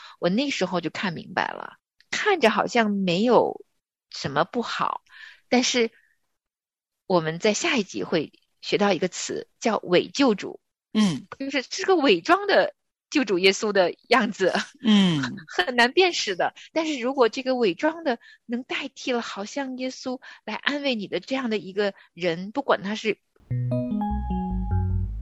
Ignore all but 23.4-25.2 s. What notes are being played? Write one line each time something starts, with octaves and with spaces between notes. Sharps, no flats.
B2
B3 D#5
G#3
G#5
B1
F#3
G#1
F#2
G#1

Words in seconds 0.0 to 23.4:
我那时候就看明白了，看着好像没有什么不好，但是我们在下一集会学到一个词叫伪救主，嗯就是是个伪装的救主耶稣的样子，嗯 很难辨识的。但是如果这个伪装的能代替了好像耶稣来安慰你的这样的一个人，不管他是